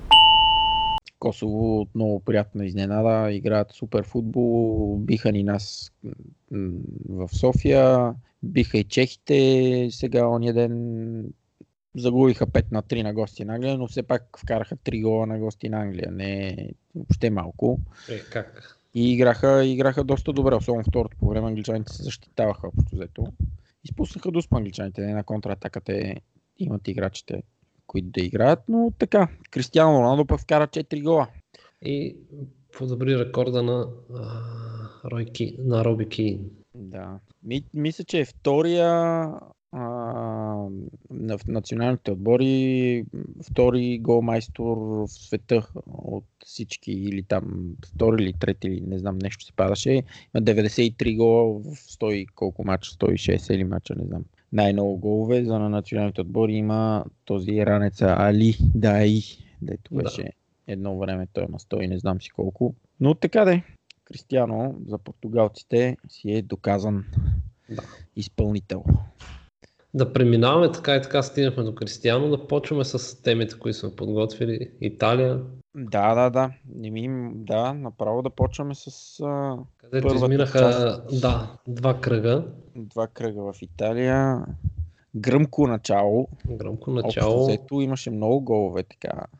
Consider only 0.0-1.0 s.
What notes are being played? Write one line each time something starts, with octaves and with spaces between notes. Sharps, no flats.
A5 F7 F#7